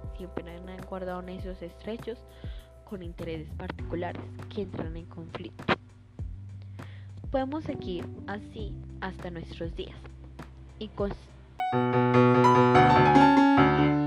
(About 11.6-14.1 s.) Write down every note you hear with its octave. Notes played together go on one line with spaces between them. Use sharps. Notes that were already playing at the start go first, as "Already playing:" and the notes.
Already playing: F#5
B2
B2
B2
B2
B5
B2
D2 F#5
A5
D2
G#5
C#4
A5
C#4
D2
D3